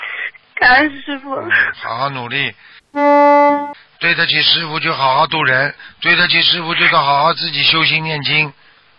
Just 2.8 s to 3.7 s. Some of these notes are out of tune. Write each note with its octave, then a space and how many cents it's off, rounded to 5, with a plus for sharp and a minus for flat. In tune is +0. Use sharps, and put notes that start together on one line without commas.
D4 -30